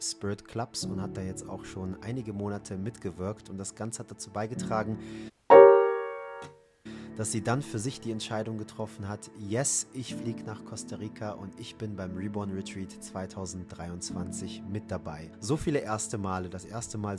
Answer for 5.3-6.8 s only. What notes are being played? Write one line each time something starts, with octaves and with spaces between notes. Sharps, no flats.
G4 A#4 C#5 A#5